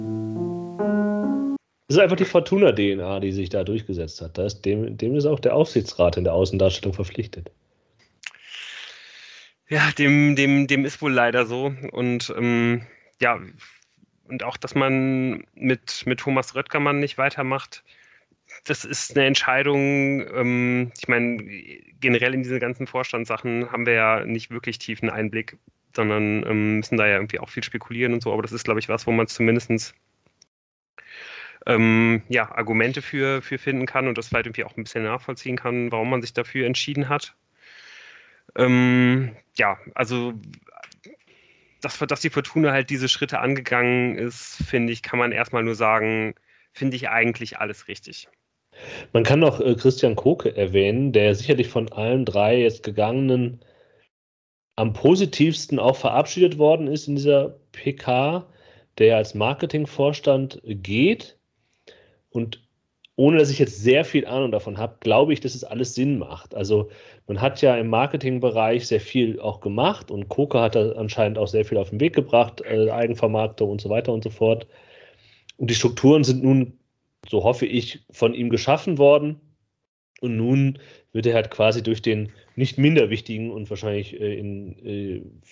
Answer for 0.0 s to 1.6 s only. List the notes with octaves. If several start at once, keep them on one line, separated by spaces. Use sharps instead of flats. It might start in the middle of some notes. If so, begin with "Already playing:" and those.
Already playing: A2
F3
G#3
C#4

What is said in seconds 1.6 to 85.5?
das ist einfach die Fortuna-DNA, die sich da durchgesetzt hat. Da ist dem, dem ist auch der Aufsichtsrat in der Außendarstellung verpflichtet. Ja, dem, dem, dem ist wohl leider so. Und ähm, ja, und auch, dass man mit, mit Thomas Röttgermann nicht weitermacht, das ist eine Entscheidung. Ähm, ich meine, generell in diese ganzen Vorstandssachen haben wir ja nicht wirklich tiefen Einblick, sondern ähm, müssen da ja irgendwie auch viel spekulieren und so. Aber das ist, glaube ich, was, wo man zumindest ähm, ja, Argumente für, für finden kann und das vielleicht irgendwie auch ein bisschen nachvollziehen kann, warum man sich dafür entschieden hat. Ähm, ja, also dass, dass die Fortuna halt diese Schritte angegangen ist, finde ich, kann man erstmal nur sagen, finde ich eigentlich alles richtig. Man kann noch äh, Christian Koke erwähnen, der sicherlich von allen drei jetzt gegangenen am positivsten auch verabschiedet worden ist in dieser PK, der als Marketingvorstand geht und ohne dass ich jetzt sehr viel Ahnung davon habe, glaube ich, dass es alles Sinn macht. Also man hat ja im Marketingbereich sehr viel auch gemacht und Koka hat da anscheinend auch sehr viel auf den Weg gebracht, äh, Eigenvermarktung und so weiter und so fort. Und die Strukturen sind nun, so hoffe ich, von ihm geschaffen worden. Und nun wird er halt quasi durch den nicht minder wichtigen und wahrscheinlich äh, in äh,